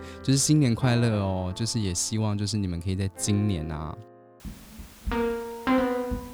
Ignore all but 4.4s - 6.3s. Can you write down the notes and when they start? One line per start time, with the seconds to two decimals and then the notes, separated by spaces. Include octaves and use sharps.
4.45 A3
4.79 A3
5.07 A3
5.11 A#3
5.67 C4
5.78 B3
6.11 B3